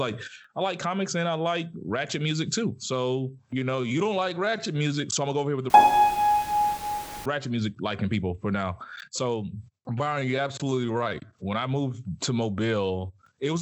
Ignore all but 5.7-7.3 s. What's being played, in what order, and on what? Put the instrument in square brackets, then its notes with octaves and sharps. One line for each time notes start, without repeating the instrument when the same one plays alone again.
[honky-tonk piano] G#5